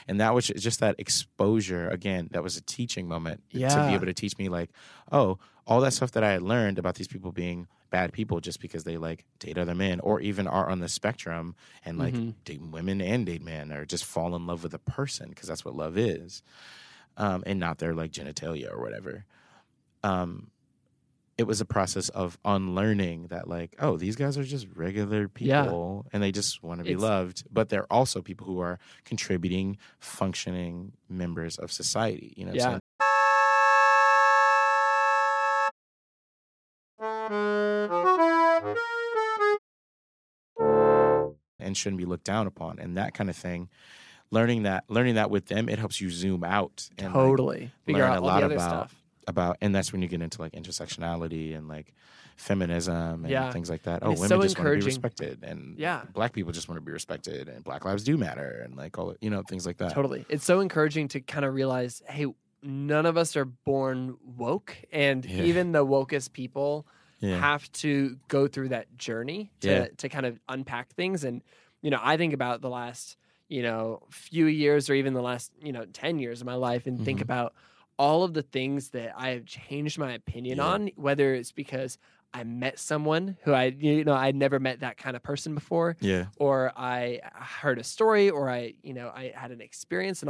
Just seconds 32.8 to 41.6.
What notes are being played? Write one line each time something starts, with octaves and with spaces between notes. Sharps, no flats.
C#5 A5 E6
A3
G#3
F3
F#4
E4
G#2
A#4
A4
G#4
D2 A2 A4 C5